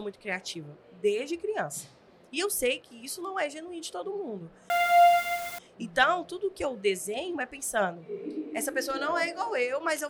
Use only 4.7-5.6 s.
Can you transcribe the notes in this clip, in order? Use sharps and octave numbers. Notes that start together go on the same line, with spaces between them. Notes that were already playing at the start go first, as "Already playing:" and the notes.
Already playing: F5